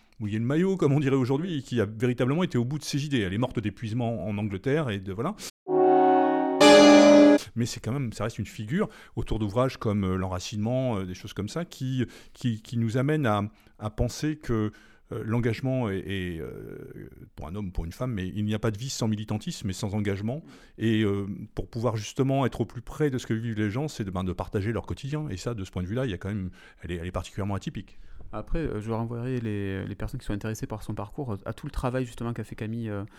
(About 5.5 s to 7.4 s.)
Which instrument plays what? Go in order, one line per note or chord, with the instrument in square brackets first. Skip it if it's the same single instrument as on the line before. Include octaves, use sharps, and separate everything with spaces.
[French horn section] D#3 C#4 F#4
[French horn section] D#2 G#3 [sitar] D4 G#4 D5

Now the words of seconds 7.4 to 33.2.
mais c'est quand même ça reste une figure autour d'ouvrages comme l'enracinement, des choses comme ça qui qui, nous amènent à, à penser que euh, l'engagement est, euh, pour un homme, pour une femme, mais il n'y a pas de vie sans militantisme et sans engagement. Et euh, pour pouvoir justement être au plus près de ce que vivent les gens, c'est de, ben, de partager leur quotidien. Et ça, de ce point de vue-là, il y a quand même, elle est, elle est particulièrement atypique. Après, je renvoierai les, les, personnes qui sont intéressées par son parcours à tout le travail justement qu'a fait Camille,